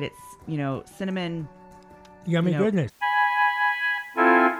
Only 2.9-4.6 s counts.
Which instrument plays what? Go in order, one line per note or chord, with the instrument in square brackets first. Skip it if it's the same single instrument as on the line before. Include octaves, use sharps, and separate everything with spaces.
[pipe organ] G#5 B5
C4 E4 F4 A4 G#5